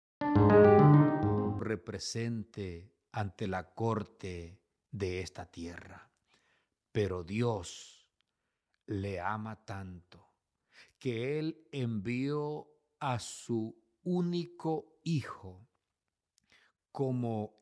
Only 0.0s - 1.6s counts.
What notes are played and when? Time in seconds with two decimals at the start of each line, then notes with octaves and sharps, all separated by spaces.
0.21 D4
0.35 G#2
0.50 G#3
0.64 G4
0.79 D3
0.94 D#4
1.08 G4
1.23 G#2
1.38 C4